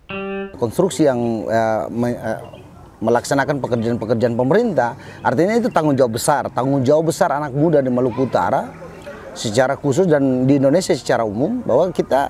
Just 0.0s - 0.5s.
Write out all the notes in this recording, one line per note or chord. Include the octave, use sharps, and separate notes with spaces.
G3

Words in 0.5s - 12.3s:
konstruksi yang eh, me- eh, melaksanakan pekerjaan-pekerjaan pemerintah. Artinya itu tanggung jawab besar, tanggung jawab besar anak muda di Maluku Utara secara khusus dan di Indonesia secara umum bahwa kita